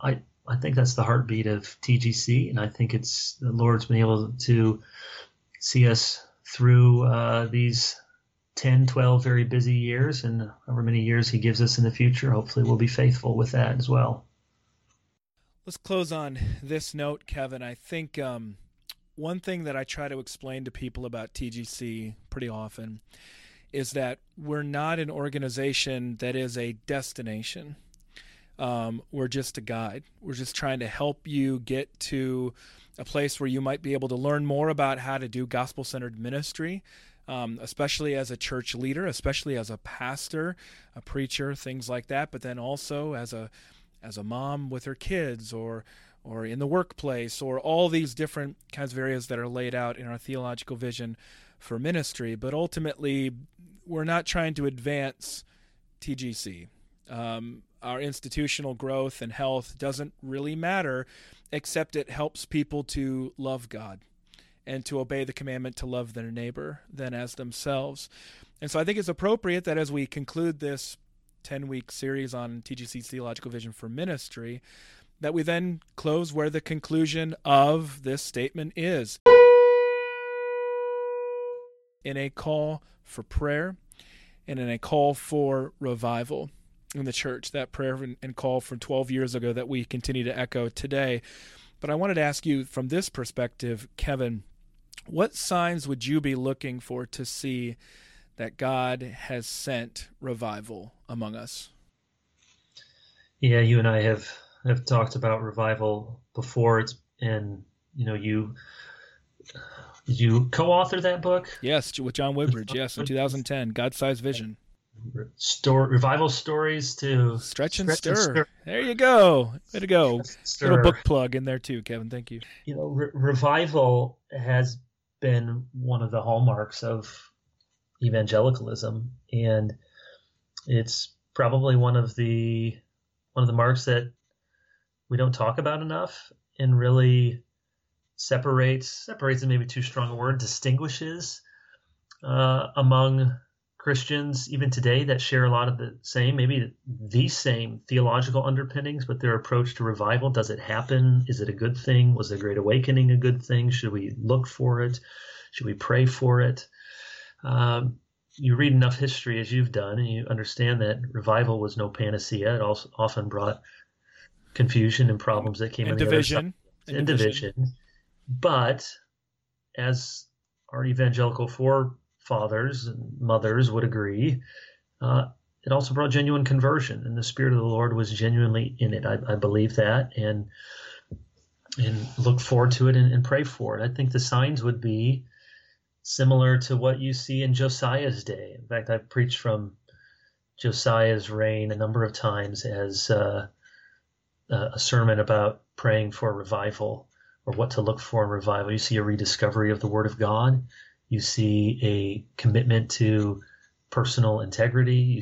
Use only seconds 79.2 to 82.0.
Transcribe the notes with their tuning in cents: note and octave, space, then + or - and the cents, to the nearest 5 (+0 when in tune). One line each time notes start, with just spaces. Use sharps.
B4 -25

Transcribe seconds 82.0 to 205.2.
in a call for prayer and in a call for revival in the church, that prayer and call from 12 years ago that we continue to echo today. But I wanted to ask you from this perspective, Kevin, what signs would you be looking for to see that God has sent revival among us? Yeah, you and I have have talked about revival before. It's and you know, you you co-author that book? Yes, with John Woodbridge. Yes, in 2010, God-sized vision. Story, revival stories to stretch and, stretch stir. and stir. There you go. Way to go. Little book plug in there too, Kevin. Thank you. You know, re- revival has been one of the hallmarks of evangelicalism, and it's probably one of the one of the marks that we don't talk about enough, and really separates separates is maybe too strong a word distinguishes uh, among Christians even today that share a lot of the same maybe the same theological underpinnings but their approach to revival. Does it happen? Is it a good thing? Was the great awakening a good thing? Should we look for it? Should we pray for it? Um, you read enough history as you've done and you understand that revival was no panacea. It also often brought confusion and problems that came and in division. and division. division but as our evangelical forefathers and mothers would agree, uh, it also brought genuine conversion, and the Spirit of the Lord was genuinely in it. I, I believe that, and and look forward to it and, and pray for it. I think the signs would be similar to what you see in Josiah's day. In fact, I've preached from Josiah's reign a number of times as uh, a sermon about praying for revival or what to look for in revival. You see a rediscovery of the Word of God. You see a commitment to personal integrity. You